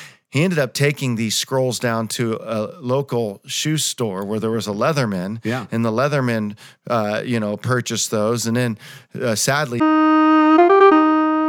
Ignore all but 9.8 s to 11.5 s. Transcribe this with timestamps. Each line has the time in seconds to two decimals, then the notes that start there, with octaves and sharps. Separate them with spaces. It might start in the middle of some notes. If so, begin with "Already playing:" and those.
Already playing: D#4
10.58 F4
10.69 G4
10.80 G4
10.91 D#4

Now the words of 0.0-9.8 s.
He ended up taking these scrolls down to a local shoe store where there was a Leatherman. Yeah. And the Leatherman, uh, you know, purchased those. And then uh, sadly,